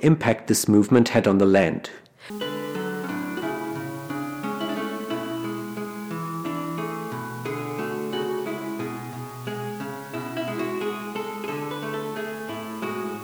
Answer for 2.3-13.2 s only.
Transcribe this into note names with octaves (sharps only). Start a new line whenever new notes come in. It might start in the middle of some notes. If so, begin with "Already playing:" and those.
Already playing: G#3
D3 B4
F#3 A4
C#4
A2 D4
F#4
C#3 E4
C#3
C#3 D4
G#3 C#4
E4
D4
A3 C#4
B2 E4
G#3
G#3
E3
E3 D4
A3 G#4
B2
D3 G#4
A3 F#4
C#3 F#4
G#3 E4
B2 G#4
B2
G#3 G#4
C#3
B2 E4
E4
G#3
F#4
G#3 G#4
G#3 A4
G#4
D3 A4
B4
A3
A4
A3 G#4
A2 E4
G#3 F#4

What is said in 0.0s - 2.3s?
impact this movement had on the land.